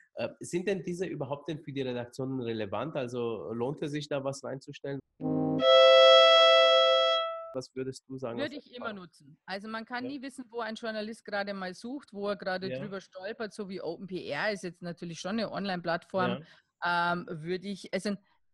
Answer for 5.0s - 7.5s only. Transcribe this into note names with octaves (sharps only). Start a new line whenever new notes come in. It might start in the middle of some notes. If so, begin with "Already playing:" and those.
G2 D#3 C4
C5 E5